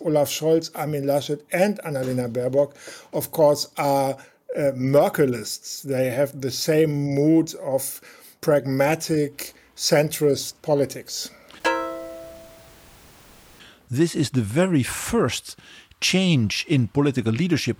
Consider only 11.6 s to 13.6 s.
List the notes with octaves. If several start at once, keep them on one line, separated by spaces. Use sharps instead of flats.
E4 A#4 C5 E5